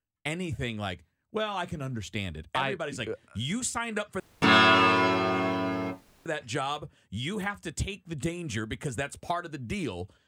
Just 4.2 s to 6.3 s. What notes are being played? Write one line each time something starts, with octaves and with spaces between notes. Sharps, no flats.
F#2 A2 A3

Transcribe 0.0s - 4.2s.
anything like, "Well, I can understand it." I- Everybody's like, uh, "You signed up for